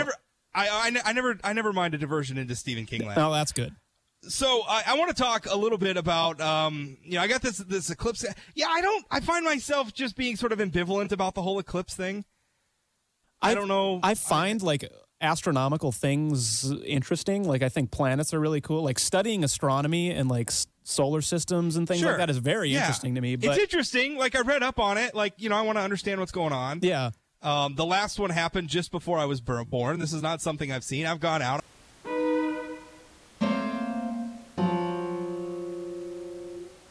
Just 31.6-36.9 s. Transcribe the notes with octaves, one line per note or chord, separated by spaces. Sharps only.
D#4 B4
A3 A#3 C4 C5 C#5 F5
F3 F#3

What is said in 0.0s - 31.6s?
never, I, I, I never, I never mind a diversion into Stephen King land. Oh, that's good. So I, I want to talk a little bit about, um, you know, I got this this eclipse. Yeah, I don't. I find myself just being sort of ambivalent about the whole eclipse thing. I don't know. I find like astronomical things interesting. Like I think planets are really cool. Like studying astronomy and like s- solar systems and things Sure. like that is very Yeah. interesting to me. it's interesting. Like I read up on it. Like you know, I want to understand what's going on. yeah, Um, the last one happened just before I was born. This is not something I've seen. I've gone out.